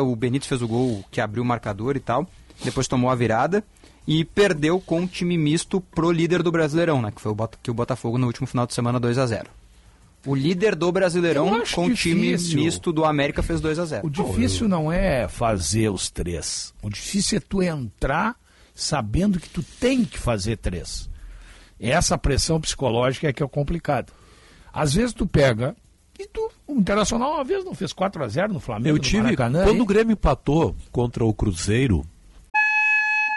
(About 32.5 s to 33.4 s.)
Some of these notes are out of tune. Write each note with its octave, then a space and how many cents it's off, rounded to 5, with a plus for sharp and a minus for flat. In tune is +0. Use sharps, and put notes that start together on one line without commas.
G#5 +45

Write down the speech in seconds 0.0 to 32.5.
O Benítez fez o gol que abriu o marcador e tal, depois tomou a virada e perdeu com um time misto pro líder do Brasileirão, né? Que foi o, Bota- que o Botafogo no último final de semana 2 a 0 O líder do Brasileirão com o time misto do América fez 2 a 0 O difícil não é fazer os três. O difícil é tu entrar sabendo que tu tem que fazer três. Essa pressão psicológica é que é complicado. Às vezes tu pega e tu, o Internacional uma vez não fez 4 a 0 no Flamengo, Eu no tive. Maracanã, quando hein? o Grêmio empatou contra o Cruzeiro,